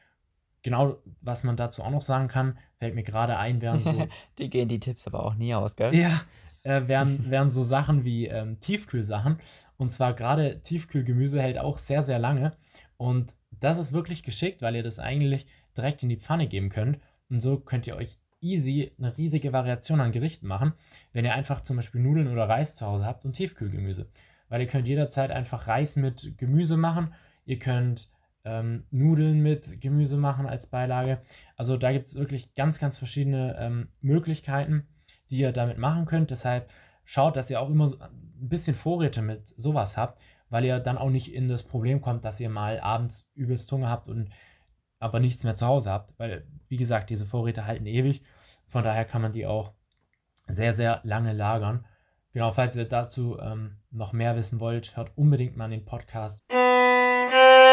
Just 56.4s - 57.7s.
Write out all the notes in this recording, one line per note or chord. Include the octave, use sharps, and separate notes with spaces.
B3
C4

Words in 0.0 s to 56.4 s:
Genau, was man dazu auch noch sagen kann, fällt mir gerade ein, wären so. die gehen die Tipps aber auch nie aus, gell? Ja, äh, wären, wären so Sachen wie ähm, Tiefkühlsachen. Und zwar gerade Tiefkühlgemüse hält auch sehr, sehr lange. Und das ist wirklich geschickt, weil ihr das eigentlich direkt in die Pfanne geben könnt. Und so könnt ihr euch easy eine riesige Variation an Gerichten machen, wenn ihr einfach zum Beispiel Nudeln oder Reis zu Hause habt und Tiefkühlgemüse. Weil ihr könnt jederzeit einfach Reis mit Gemüse machen. Ihr könnt ähm, Nudeln mit Gemüse machen als Beilage. Also da gibt es wirklich ganz, ganz verschiedene ähm, Möglichkeiten, die ihr damit machen könnt. Deshalb schaut, dass ihr auch immer ein bisschen Vorräte mit sowas habt, weil ihr dann auch nicht in das Problem kommt, dass ihr mal abends übelst Hunger habt und aber nichts mehr zu Hause habt. Weil, wie gesagt, diese Vorräte halten ewig. Von daher kann man die auch sehr, sehr lange lagern. Genau, falls ihr dazu ähm, noch mehr wissen wollt, hört unbedingt mal in den Podcast